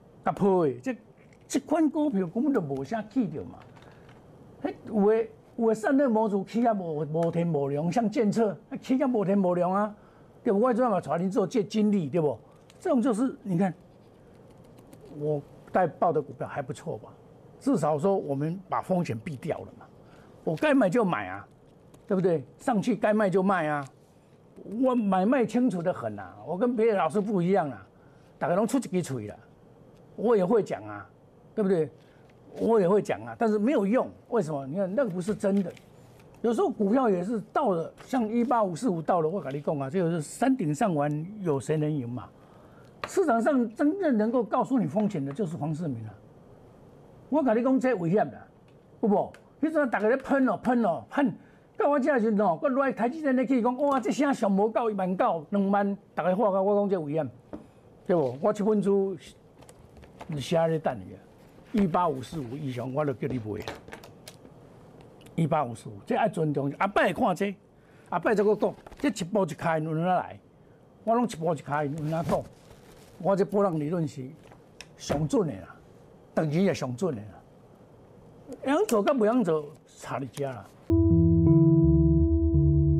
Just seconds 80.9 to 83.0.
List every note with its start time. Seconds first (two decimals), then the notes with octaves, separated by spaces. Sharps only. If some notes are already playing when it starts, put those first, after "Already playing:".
Already playing: E2 G2 E4
81.10 E3
81.46 D3 E4
81.83 D2
82.18 E2
82.54 D3